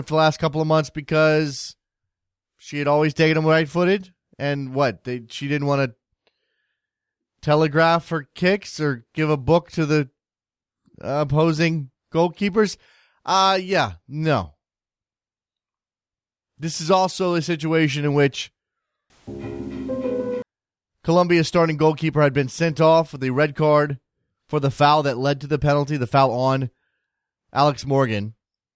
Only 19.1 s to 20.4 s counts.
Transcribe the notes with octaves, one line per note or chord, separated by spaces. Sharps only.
C#2
C#2
C3
C3
B2 C5
G#3 B4
A#2 B4